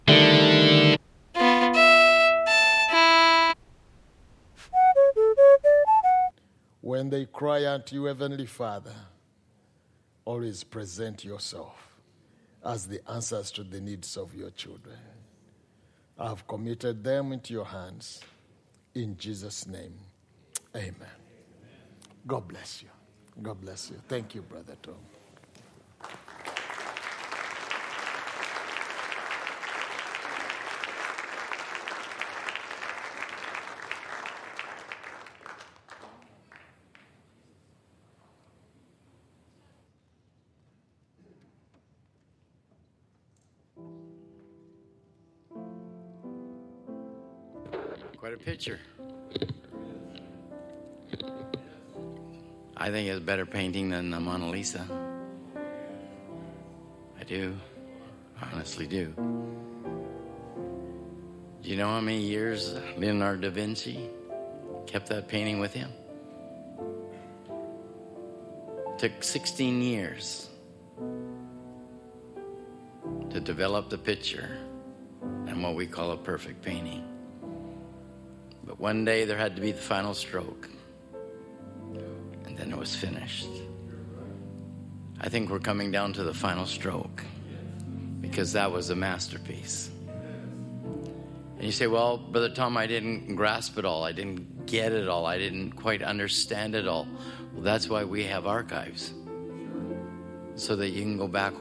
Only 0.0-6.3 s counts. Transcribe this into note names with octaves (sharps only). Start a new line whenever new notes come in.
D3 D#3 G3 A3
B3 F4
E5
A5
E4
F#5
C#5
A4
C#5
D5
A5
F#5